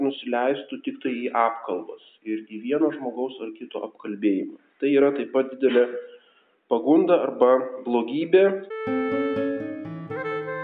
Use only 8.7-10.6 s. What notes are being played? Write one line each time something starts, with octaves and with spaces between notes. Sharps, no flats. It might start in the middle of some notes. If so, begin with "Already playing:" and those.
Already playing: A4
C4
C#4
C#4
D#4
E3
D#3 A4
C5
A4
C5